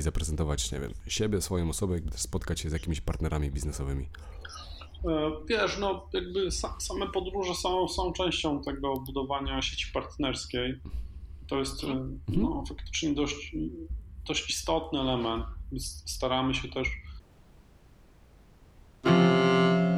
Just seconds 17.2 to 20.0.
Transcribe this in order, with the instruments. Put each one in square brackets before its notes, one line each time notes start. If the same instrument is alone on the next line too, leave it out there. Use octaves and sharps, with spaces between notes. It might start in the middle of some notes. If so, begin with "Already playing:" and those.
[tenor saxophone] C3 [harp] F3 C#4 F4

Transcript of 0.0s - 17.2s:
zaprezentować, nie wiem, siebie, swoją osobę, jakby też spotkać się z jakimiś partnerami biznesowymi? E, wiesz, no jakby same podróże są, są częścią tego budowania sieci partnerskiej. To jest e, mhm. no, faktycznie dość, dość istotny element. Staramy się też